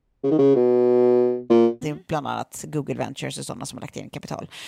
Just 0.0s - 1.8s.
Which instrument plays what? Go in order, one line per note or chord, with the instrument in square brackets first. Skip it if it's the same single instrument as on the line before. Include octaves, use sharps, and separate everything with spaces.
[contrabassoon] C#3
D#3
C#3
B2
A#2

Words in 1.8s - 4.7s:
Det är bland annat Google Ventures och sådana som har lagt in kapital.